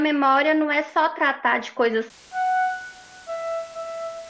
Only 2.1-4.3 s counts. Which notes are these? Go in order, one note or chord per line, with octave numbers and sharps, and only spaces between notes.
F#5
E5
E5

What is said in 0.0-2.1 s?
memória não é só tratar de coisas